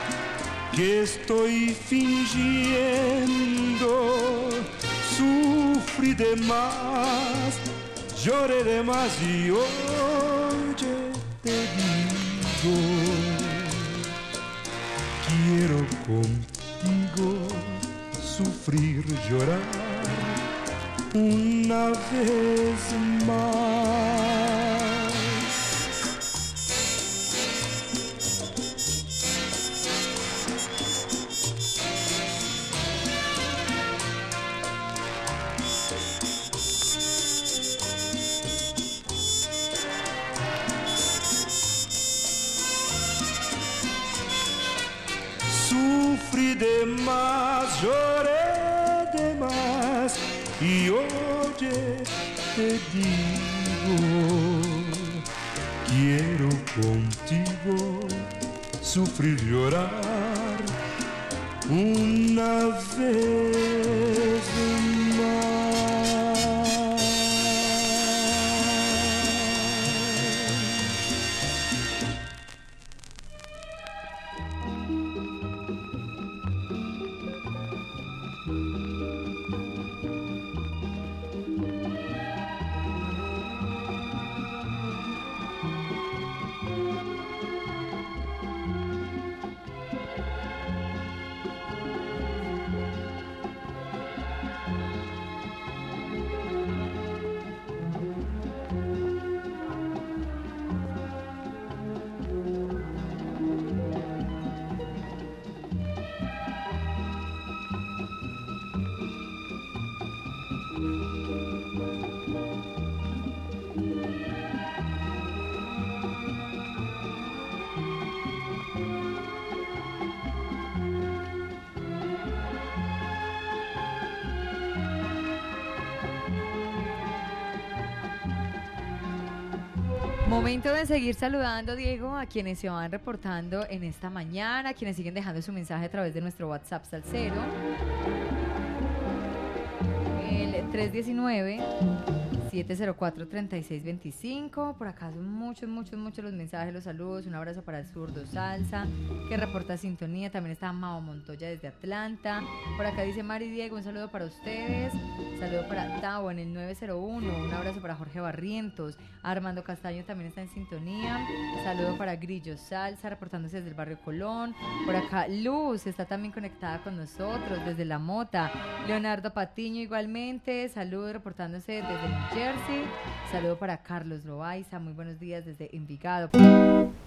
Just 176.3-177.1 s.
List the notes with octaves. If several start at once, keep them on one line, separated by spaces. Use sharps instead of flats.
G3 B3 D#4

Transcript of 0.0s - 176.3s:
que estoy fingiendo, sufrí de más, lloré de más y oye te digo, quiero contigo sufrir, llorar una vez más. Sufrí de más, lloré de más y oye, te digo, quiero contigo sufrir, llorar una vez más. Momento de seguir saludando, Diego, a quienes se van reportando en esta mañana, a quienes siguen dejando su mensaje a través de nuestro WhatsApp Salcero. El 319 704-3625. Por acá son muchos, muchos, muchos los mensajes, los saludos. Un abrazo para el zurdo Salsa, que reporta sintonía. También está Mao Montoya desde Atlanta. Por acá dice Mari Diego, un saludo para ustedes. Saludo para Tavo en el 901. Un abrazo para Jorge Barrientos. Armando Castaño también está en sintonía. Saludo para Grillo Salsa, reportándose desde el barrio Colón. Por acá Luz está también conectada con nosotros desde La Mota. Leonardo Patiño igualmente. Saludo reportándose desde New Jersey. Saludo para Carlos Loaiza. Muy buenos días desde Envigado.